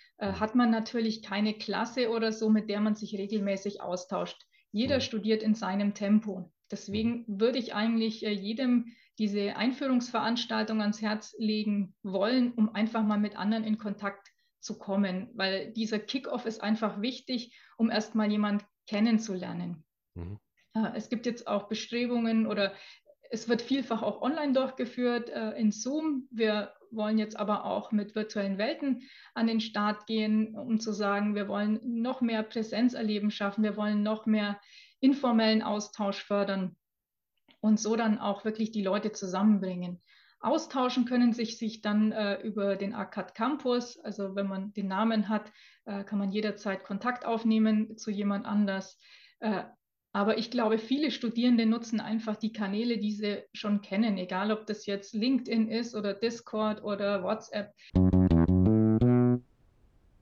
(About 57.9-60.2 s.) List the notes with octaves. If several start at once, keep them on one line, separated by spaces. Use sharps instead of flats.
F#2
F#2
E2
F#2
A2
B2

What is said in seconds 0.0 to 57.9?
Hat man natürlich keine Klasse oder so, mit der man sich regelmäßig austauscht. Jeder mhm. studiert in seinem Tempo. Deswegen mhm. würde ich eigentlich äh, jedem diese Einführungsveranstaltung ans Herz legen wollen, um einfach mal mit anderen in Kontakt zu kommen, weil dieser Kickoff ist einfach wichtig, um erstmal jemand kennenzulernen. Mhm. Äh, es gibt jetzt auch Bestrebungen oder es wird vielfach auch online durchgeführt äh, in Zoom. Wir wollen jetzt aber auch mit virtuellen Welten an den Start gehen, um zu sagen, wir wollen noch mehr Präsenzerleben schaffen, wir wollen noch mehr informellen Austausch fördern und so dann auch wirklich die Leute zusammenbringen. Austauschen können sich sich dann äh, über den ACAD Campus, also wenn man den Namen hat, äh, kann man jederzeit Kontakt aufnehmen zu jemand anders. Äh, aber ich glaube, viele Studierende nutzen einfach die Kanäle, die sie schon kennen, egal ob das jetzt LinkedIn ist oder Discord oder WhatsApp.